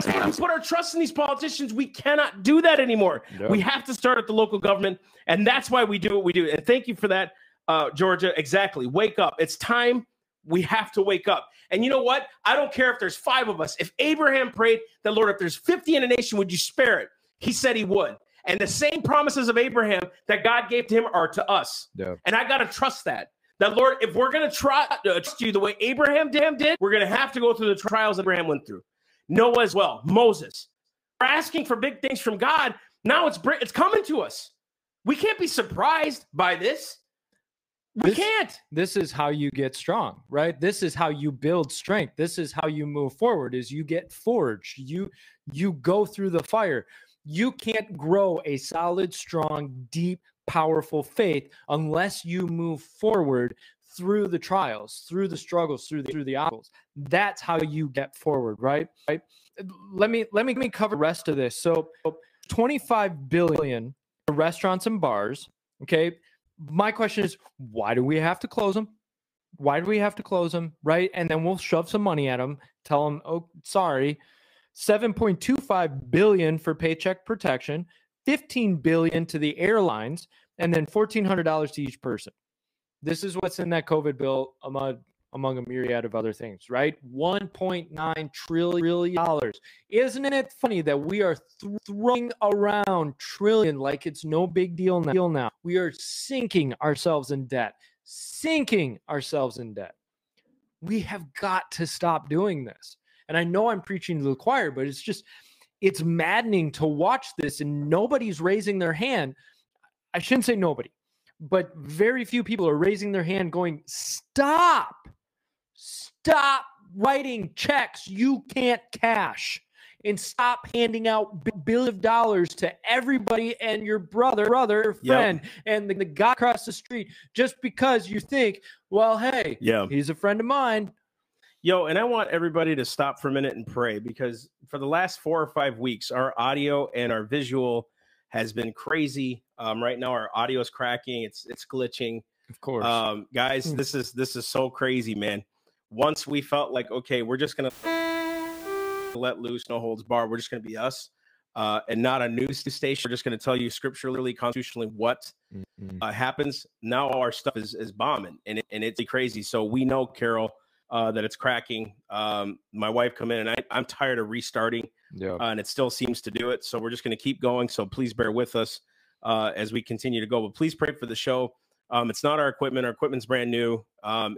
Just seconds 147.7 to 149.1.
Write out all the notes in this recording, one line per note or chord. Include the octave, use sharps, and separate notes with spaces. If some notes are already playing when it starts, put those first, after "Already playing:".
E4
G4